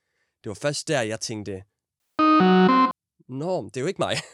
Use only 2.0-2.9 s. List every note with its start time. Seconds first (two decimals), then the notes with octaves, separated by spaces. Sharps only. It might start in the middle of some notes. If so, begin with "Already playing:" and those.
2.19 D#4
2.40 F#3
2.69 C4